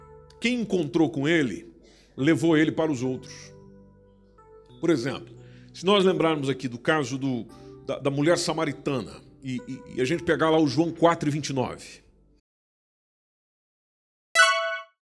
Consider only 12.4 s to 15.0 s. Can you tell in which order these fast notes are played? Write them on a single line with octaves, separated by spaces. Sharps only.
E5 F#6 C#6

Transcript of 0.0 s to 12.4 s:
quem encontrou com ele levou ele para os outros. Por exemplo, se nós lembrarmos aqui do caso do, da, da mulher samaritana e, e, a gente pegar lá o João 4 e 29,